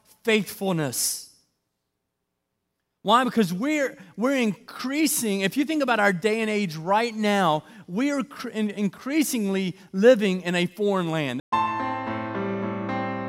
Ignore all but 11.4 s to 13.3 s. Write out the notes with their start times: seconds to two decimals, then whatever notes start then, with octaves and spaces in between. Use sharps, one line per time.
11.52 A2 A5 C6
11.80 C4
12.07 A2
12.35 G3
12.62 A2
12.89 C4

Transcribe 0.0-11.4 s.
faithfulness. Why? Because we're, we're increasing, if you think about our day and age right now, we are increasingly living in a foreign land.